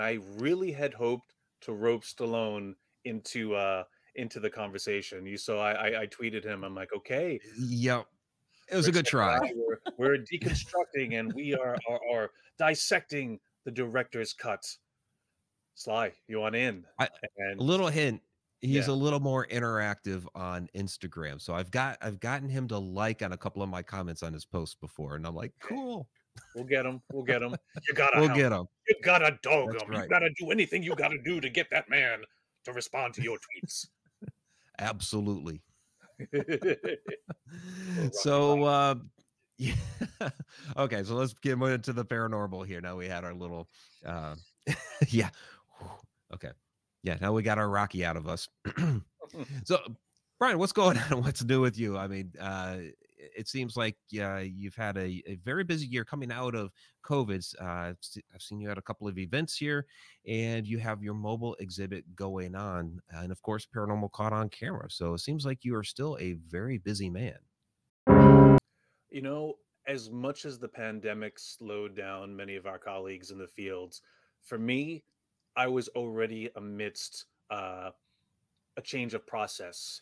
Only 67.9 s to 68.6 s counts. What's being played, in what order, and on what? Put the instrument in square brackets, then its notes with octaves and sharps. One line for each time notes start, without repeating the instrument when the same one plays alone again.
[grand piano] C#2 C#3 G3 C4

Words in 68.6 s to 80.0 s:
You know, as much as the pandemic slowed down many of our colleagues in the fields, for me, I was already amidst uh, a change of process.